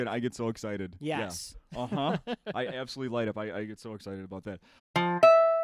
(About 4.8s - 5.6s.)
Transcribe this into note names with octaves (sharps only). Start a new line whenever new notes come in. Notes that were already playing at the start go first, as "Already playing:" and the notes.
F3
E5